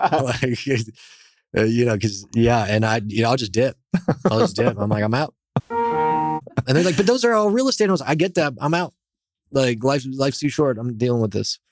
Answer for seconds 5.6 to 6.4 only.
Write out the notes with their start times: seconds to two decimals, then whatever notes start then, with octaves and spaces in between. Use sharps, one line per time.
5.70 A#3 A#4
5.91 D#3 A#4
6.11 D#3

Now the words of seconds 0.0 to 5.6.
like uh, you know, because yeah, and I, you know, I'll just dip. I'll just dip. I'm like, I'm out.